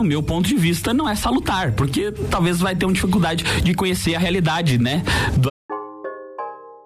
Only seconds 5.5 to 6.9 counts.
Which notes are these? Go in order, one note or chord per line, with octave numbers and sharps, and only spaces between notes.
D#4 G#4 C5 G5 C6
G4 C5 D#5
A#4 D5 G#5 C6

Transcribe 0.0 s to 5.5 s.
meu ponto de vista, não é salutar, porque talvez vai ter uma dificuldade de conhecer a realidade realidade, né, do